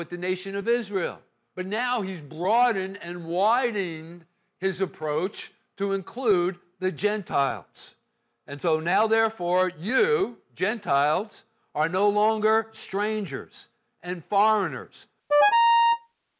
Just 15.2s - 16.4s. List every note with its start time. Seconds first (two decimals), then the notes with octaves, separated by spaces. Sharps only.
15.31 D5
15.42 G#5
15.52 A#5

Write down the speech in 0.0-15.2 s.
with the nation of Israel, but now he's broadened and widened his approach to include the Gentiles. And so now, therefore, you, Gentiles, are no longer strangers and foreigners,